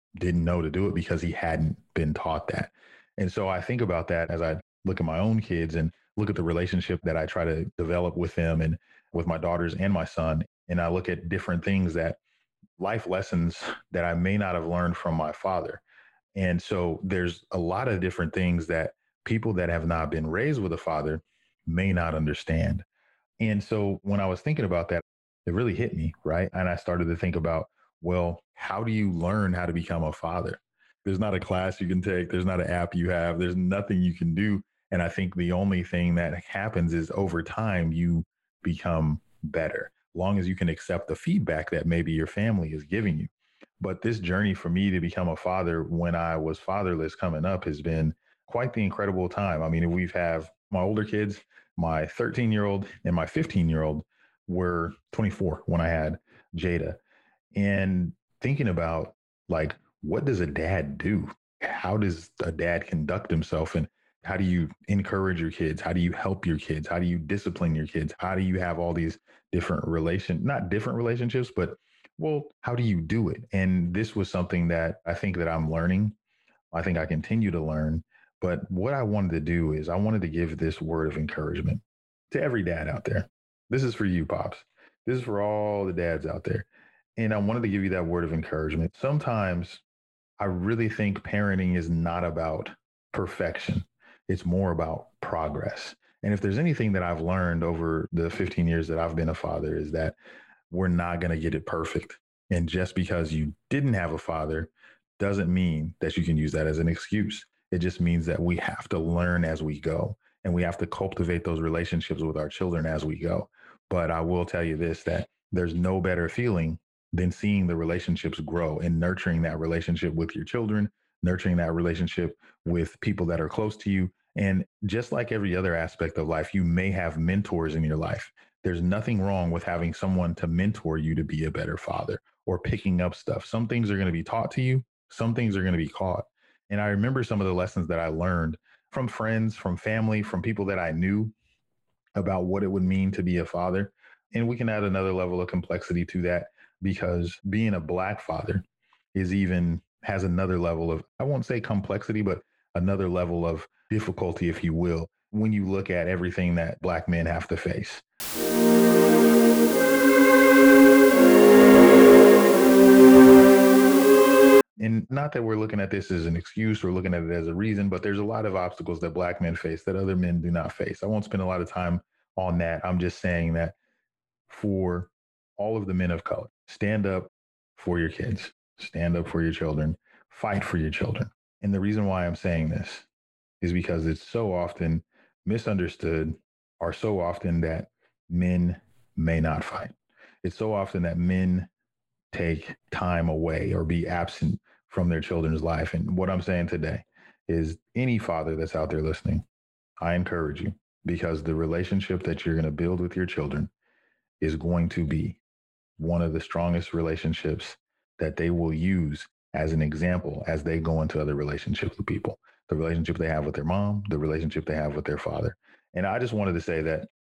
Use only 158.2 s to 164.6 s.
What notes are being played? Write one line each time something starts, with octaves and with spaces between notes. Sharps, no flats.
F3 A#3 D#4 G4
C#4 G#4 C5
G#3 C4 F4 A#4 C#5
G3 C4 G4
C#4 G#4 C5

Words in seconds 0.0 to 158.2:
didn't know to do it because he hadn't been taught that. And so I think about that as I look at my own kids and look at the relationship that I try to develop with them and with my daughters and my son. And I look at different things that life lessons that I may not have learned from my father. And so there's a lot of different things that people that have not been raised with a father may not understand. And so when I was thinking about that, it really hit me, right? And I started to think about, well, how do you learn how to become a father? There's not a class you can take, there's not an app you have, there's nothing you can do. And I think the only thing that happens is over time you become better, long as you can accept the feedback that maybe your family is giving you. But this journey for me to become a father when I was fatherless coming up has been quite the incredible time. I mean, we've have my older kids, my 13 year old and my 15 year old were 24 when I had Jada. And thinking about like, what does a dad do? How does a dad conduct himself? And how do you encourage your kids? How do you help your kids? How do you discipline your kids? How do you have all these different relation, not different relationships, but well, how do you do it? And this was something that I think that I'm learning. I think I continue to learn. But what I wanted to do is I wanted to give this word of encouragement to every dad out there. This is for you, Pops. This is for all the dads out there. And I wanted to give you that word of encouragement. Sometimes I really think parenting is not about perfection, it's more about progress. And if there's anything that I've learned over the 15 years that I've been a father, is that we're not going to get it perfect. And just because you didn't have a father doesn't mean that you can use that as an excuse. It just means that we have to learn as we go and we have to cultivate those relationships with our children as we go. But I will tell you this that there's no better feeling than seeing the relationships grow and nurturing that relationship with your children, nurturing that relationship with people that are close to you. And just like every other aspect of life, you may have mentors in your life. There's nothing wrong with having someone to mentor you to be a better father or picking up stuff. Some things are going to be taught to you, some things are going to be caught. And I remember some of the lessons that I learned from friends, from family, from people that I knew about what it would mean to be a father. And we can add another level of complexity to that because being a black father is even has another level of, I won't say complexity, but another level of difficulty, if you will, when you look at everything that black men have to face.